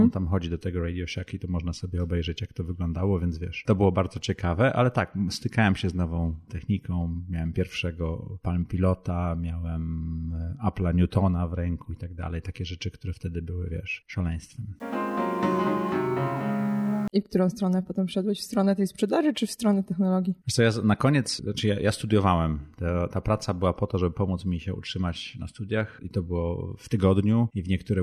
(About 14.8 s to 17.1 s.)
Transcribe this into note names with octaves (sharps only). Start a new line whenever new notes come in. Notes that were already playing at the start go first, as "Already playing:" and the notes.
Already playing: G#3 A#3 C4 C#4
G#3 C4 F4
F#3 A#3
D#3 F#3
G#3
D#3 F#3
C3 D#3 F#4
C#3 F4 F#4
C#3 G#3